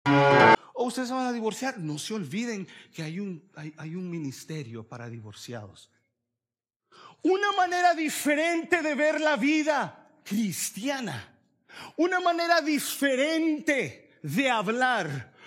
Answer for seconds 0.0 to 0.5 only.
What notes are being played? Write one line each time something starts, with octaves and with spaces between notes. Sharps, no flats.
C#3
B2
A2